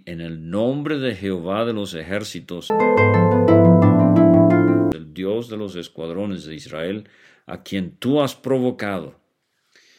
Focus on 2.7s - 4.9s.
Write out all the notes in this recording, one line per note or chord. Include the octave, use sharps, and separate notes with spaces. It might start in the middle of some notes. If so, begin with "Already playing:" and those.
Already playing: G#3 A4
B3 C5
G#2 C5
F3 A4
B3
G#2 E4
F3
A2 D4
C4
G#3 E4
A2
C4 F4
C4